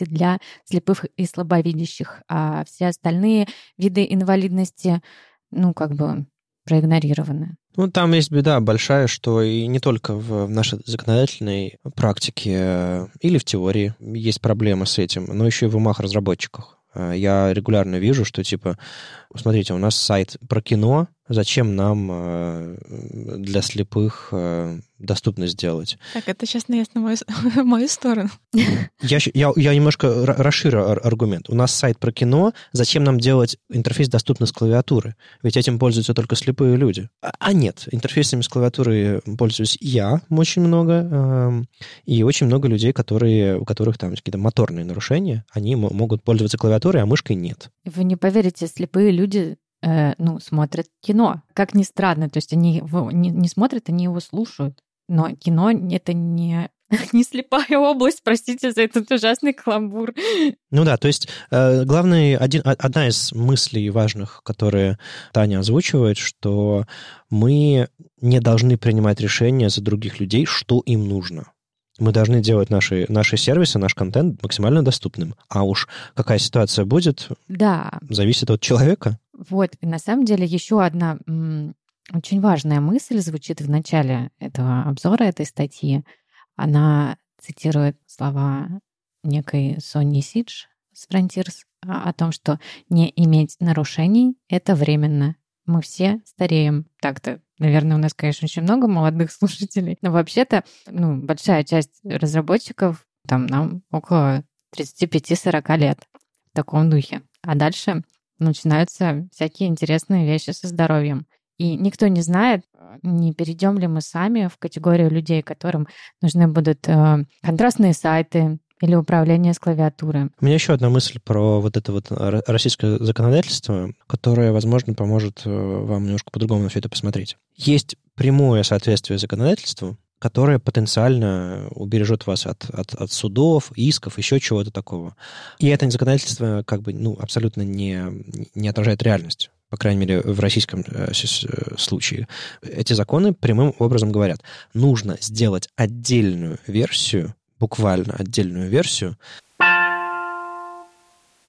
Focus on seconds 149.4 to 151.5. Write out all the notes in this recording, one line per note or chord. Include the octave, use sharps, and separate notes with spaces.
F4 A5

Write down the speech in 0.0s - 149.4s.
для слепых и слабовидящих, а все остальные виды инвалидности, ну, как бы проигнорированы. Ну, там есть беда большая, что и не только в нашей законодательной практике э, или в теории есть проблема с этим, но еще и в умах разработчиков. Э, я регулярно вижу, что типа, смотрите, у нас сайт про кино, зачем нам э, для слепых э, доступность сделать? Так, это сейчас наезд на мою, мою сторону. Я, я, я немножко расширю аргумент. У нас сайт про кино, зачем нам делать интерфейс доступный с клавиатуры? Ведь этим пользуются только слепые люди. А, а нет, интерфейсами с клавиатуры пользуюсь я очень много, э, и очень много людей, которые, у которых там какие-то моторные нарушения, они могут пользоваться клавиатурой, а мышкой нет. Вы не поверите, слепые люди э, ну, смотрят кино. Как ни странно, то есть они его не, не смотрят, они его слушают. Но кино это не не слепая область, простите за этот ужасный каламбур. Ну да, то есть э, главный, один, одна из мыслей важных, которые Таня озвучивает, что мы не должны принимать решения за других людей, что им нужно. Мы должны делать наши, наши сервисы, наш контент максимально доступным. А уж какая ситуация будет, да. зависит от человека. Вот, и на самом деле еще одна очень важная мысль звучит в начале этого обзора, этой статьи. Она цитирует слова некой Сони Сидж с Frontiers о том, что не иметь нарушений— это временно. Мы все стареем. Так-то, наверное, у нас, конечно, очень много молодых слушателей, но вообще-то ну, большая часть разработчиков, там нам около 35-40 лет в таком духе. А дальше начинаются всякие интересные вещи со здоровьем. И никто не знает, не перейдем ли мы сами в категорию людей, которым нужны будут э, контрастные сайты, или управление с клавиатуры. У меня еще одна мысль про вот это вот российское законодательство, которое, возможно, поможет э, вам немножко по-другому на все это посмотреть. Есть прямое соответствие законодательству, которое потенциально убережет вас от, от, от судов, исков, еще чего-то такого. И это законодательство как бы ну, абсолютно не, не отражает реальность по крайней мере, в российском э, случае, эти законы прямым образом говорят, нужно сделать отдельную версию, буквально отдельную версию